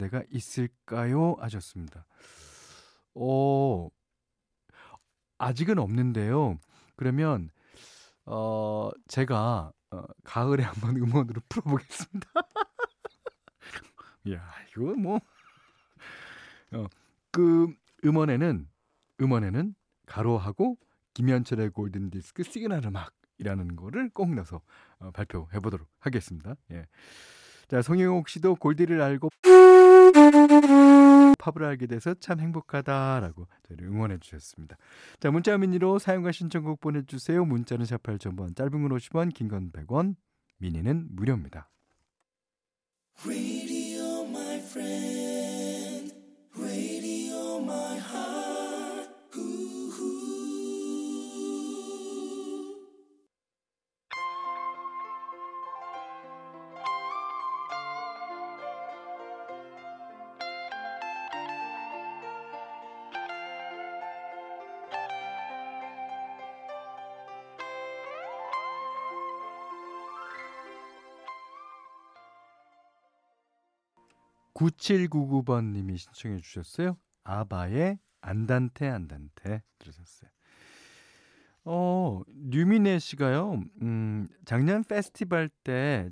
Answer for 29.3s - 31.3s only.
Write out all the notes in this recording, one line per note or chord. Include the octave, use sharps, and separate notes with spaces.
F#4
D4
D4
D4
D4
C#4